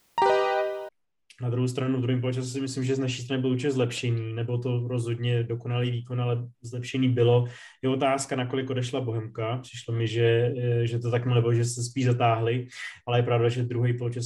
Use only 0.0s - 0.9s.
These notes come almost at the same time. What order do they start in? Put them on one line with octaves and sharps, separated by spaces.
A#5 G4 B4 D#5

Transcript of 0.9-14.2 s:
Na druhou stranu, v druhém poločase si myslím, že z naší strany bylo určitě zlepšení, nebo to rozhodně dokonalý výkon, ale zlepšení bylo. Je otázka, nakolik odešla Bohemka. Přišlo mi, že, že to tak nebo že se spíš zatáhli, ale je pravda, že druhý poločas